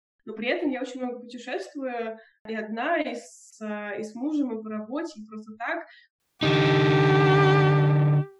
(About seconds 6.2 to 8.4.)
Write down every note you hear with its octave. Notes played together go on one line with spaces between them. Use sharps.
D3 D#4 G4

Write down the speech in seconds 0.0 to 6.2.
Но при этом я очень много путешествую, и одна, и с, и с мужем, и по работе, и просто так.